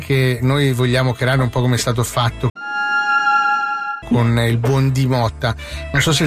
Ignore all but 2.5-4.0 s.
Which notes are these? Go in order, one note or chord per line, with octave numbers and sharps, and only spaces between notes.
G#5 F6